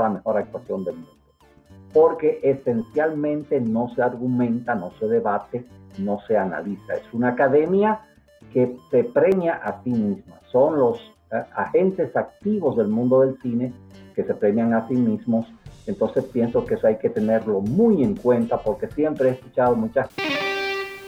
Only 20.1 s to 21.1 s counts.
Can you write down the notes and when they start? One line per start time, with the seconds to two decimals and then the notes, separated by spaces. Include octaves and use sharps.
20.18 G4
20.24 D#4
20.30 C#4
20.35 D5
20.41 G4